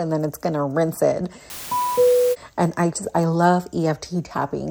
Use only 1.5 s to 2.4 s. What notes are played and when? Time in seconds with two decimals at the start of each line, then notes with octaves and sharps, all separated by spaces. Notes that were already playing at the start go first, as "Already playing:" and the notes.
1.71 B5
1.97 B4